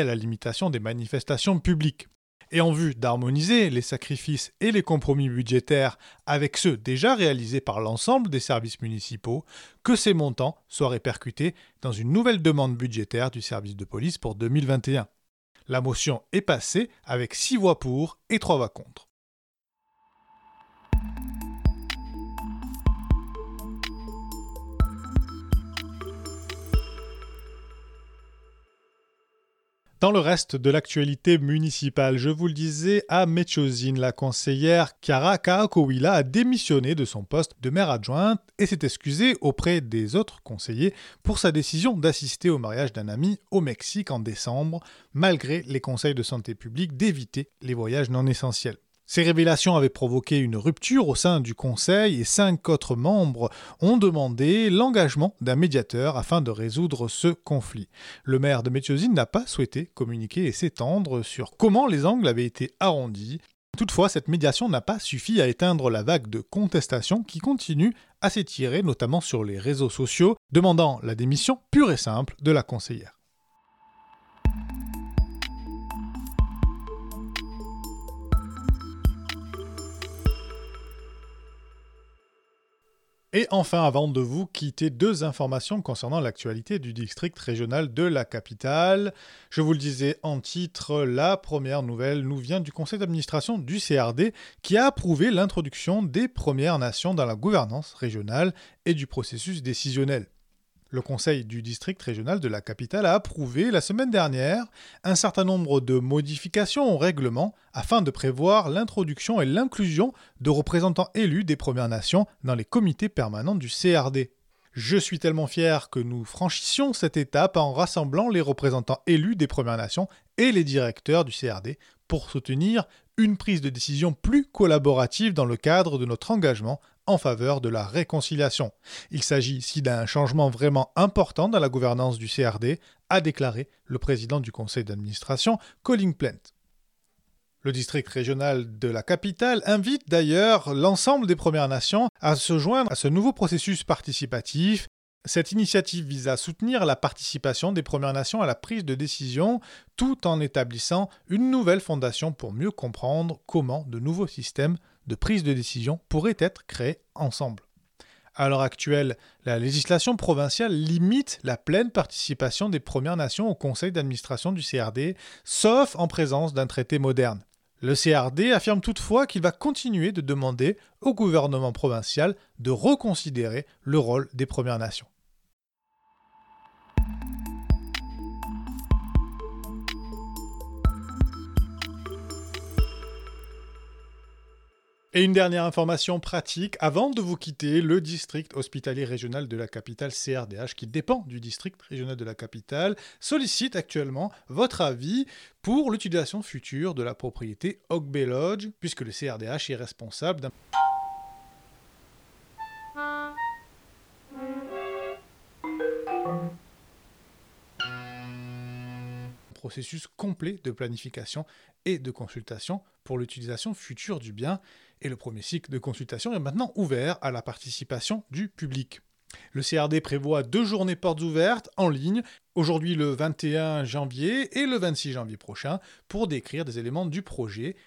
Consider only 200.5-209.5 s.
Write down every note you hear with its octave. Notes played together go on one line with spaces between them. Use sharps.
G5 G#5 A#5 C6 F6
A5
D4
A#5
C4 C#4
G4 C#5 E5 F5
D#4
A#4 B4
F4 F#5 G5
E3 F3
B2 F#4 F6